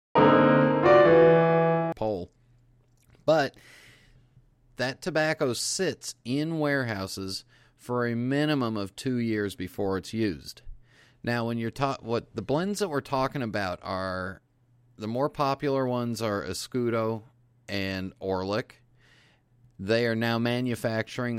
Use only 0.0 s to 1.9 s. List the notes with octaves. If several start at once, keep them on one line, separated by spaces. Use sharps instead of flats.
D3 A#3 C4 D#4 A#4
F4 F#4 D5
E3